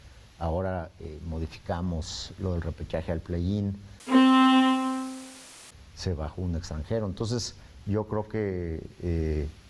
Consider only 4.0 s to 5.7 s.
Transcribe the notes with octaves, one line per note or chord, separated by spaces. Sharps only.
C4